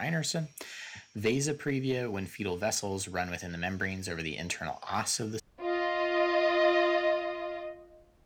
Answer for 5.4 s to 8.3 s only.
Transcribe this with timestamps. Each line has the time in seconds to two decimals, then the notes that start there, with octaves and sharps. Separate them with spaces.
5.61 F4 D#5